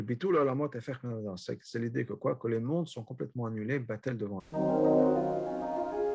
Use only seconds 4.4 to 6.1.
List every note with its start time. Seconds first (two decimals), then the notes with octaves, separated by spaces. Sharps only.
4.53 D#3 F#3 C4 D#4
4.69 C#4
4.84 D#4
4.99 F#4
5.16 F4
5.46 C#4
5.62 D#4
5.76 F4
5.92 G#4